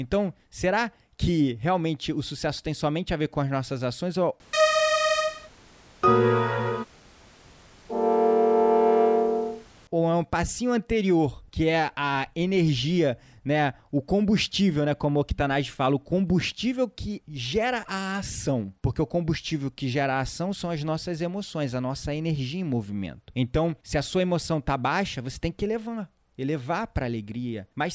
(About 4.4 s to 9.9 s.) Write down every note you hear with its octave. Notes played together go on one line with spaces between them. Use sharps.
D#5
A#2 A3 A#3 F#4 A#4 B4 C#5 D#6
G3 A#3 F4 A4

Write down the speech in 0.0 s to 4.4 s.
Então, será que realmente o sucesso tem somente a ver com as nossas ações ou,